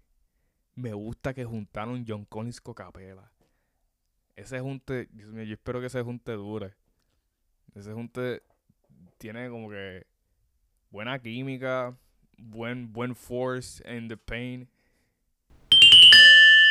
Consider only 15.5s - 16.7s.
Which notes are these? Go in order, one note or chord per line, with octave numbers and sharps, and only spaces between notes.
G7
F7
F#7
F7
A6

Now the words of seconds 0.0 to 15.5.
Me gusta que juntaron John Collins con Capela ese junte, Dios mío, yo espero que ese junte dure. Ese junte tiene como que buena química, buen, buen force en the pain.